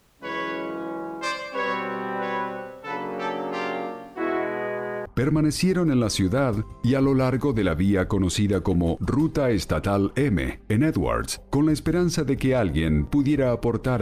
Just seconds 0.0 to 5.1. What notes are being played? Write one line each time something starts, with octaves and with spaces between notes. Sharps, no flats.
F#2 C#3 E3 G#3 C#4 B4 C#5
C5 D5
B2 G3 C4 B4 C#5
B4 C#5
C#3 F#3 A#3 D4 A4 B4
G4 A4
F4 G4
B2 G#3 B3 E4 F#4